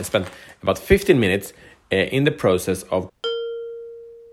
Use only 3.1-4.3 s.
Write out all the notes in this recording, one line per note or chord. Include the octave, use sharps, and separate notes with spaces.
A#4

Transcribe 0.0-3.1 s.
I spent about 15 minutes uh, in the process of